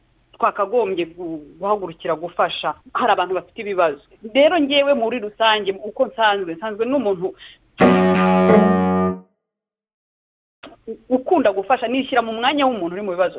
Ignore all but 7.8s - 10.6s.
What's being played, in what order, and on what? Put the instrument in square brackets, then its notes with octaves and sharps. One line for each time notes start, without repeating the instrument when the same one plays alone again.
[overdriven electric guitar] F#2 [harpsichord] A#2 F#3 B3 D#4 F#4
[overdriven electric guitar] F#2
[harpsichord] A2 E3 G#3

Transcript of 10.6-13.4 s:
ukunda gufasha nishyira mu mwanya w'umuntu uri mu bibazo.